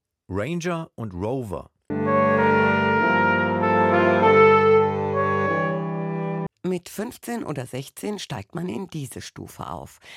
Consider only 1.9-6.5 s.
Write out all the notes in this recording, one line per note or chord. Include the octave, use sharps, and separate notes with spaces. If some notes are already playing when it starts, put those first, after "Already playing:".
Already playing: G2 D3 A3 D4
C#5
A#4
G2 F3 A#3 E4
A4
F4
G2 D3 G3 A4
C#5
E3 G3 D4